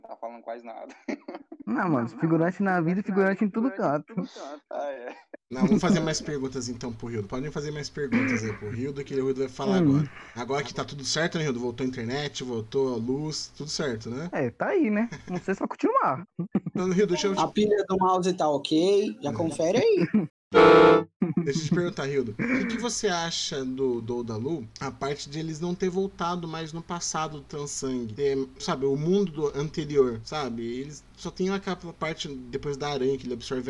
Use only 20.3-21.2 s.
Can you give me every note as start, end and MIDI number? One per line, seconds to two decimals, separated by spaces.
20.54 20.94 43
20.54 20.94 52
20.54 20.94 53
20.54 20.94 69
20.54 20.94 70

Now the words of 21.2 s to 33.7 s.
Deixa eu te perguntar, Rildo. O que, você acha do, do Dalu, a parte de eles não ter voltado mais no passado do Tansang? Ter, sabe, o mundo do anterior, sabe? Eles só tem aquela parte depois da aranha, que ele absorve